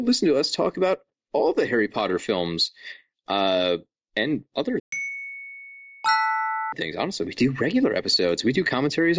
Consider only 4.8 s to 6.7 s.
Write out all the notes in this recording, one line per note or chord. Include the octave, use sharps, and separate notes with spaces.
C#7
A5 E6 F#6 B6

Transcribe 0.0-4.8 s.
listen to us talk about all the Harry Potter films uh, and other